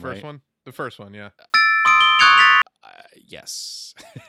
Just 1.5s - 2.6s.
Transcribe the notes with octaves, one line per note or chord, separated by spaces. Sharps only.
E6 A6 D7
C6 D#6 E6 D7
G7
C#6 D#6 F#6 G#6 C#7 F7
A6 B6 F7